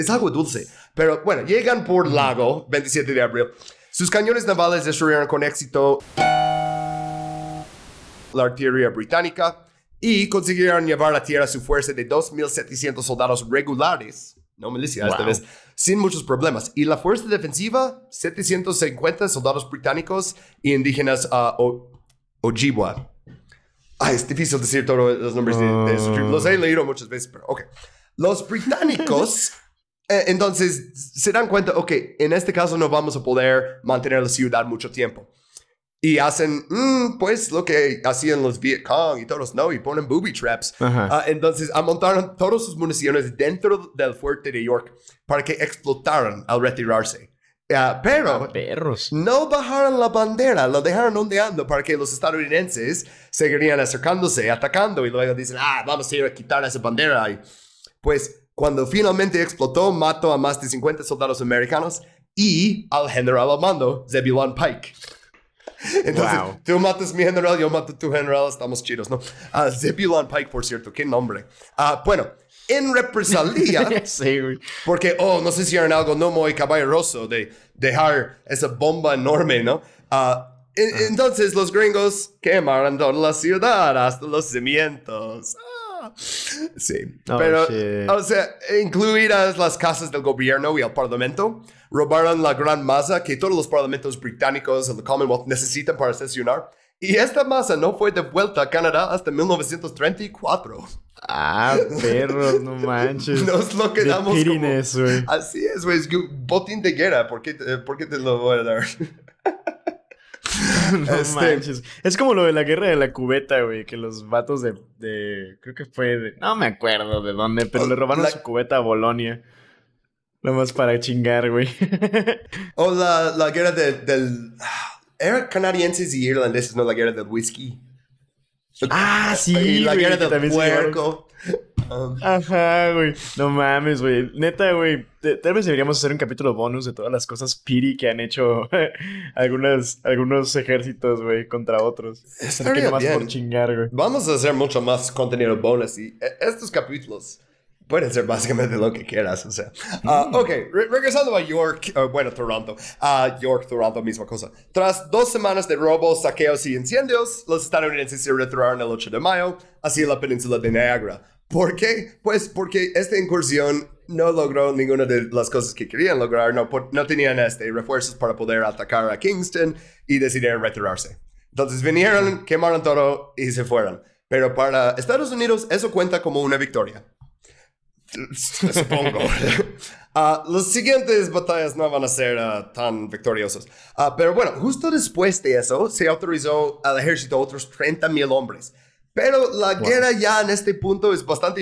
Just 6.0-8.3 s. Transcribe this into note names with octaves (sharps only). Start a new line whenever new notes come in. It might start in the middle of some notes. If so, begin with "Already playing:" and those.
D#3 F#5